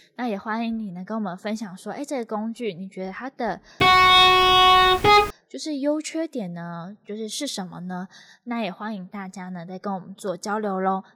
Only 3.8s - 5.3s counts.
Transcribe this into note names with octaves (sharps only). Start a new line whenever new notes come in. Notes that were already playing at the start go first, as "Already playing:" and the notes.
F#4
G#4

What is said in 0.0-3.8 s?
那也欢迎你呢跟我们分享说，诶，这个工具你觉得它的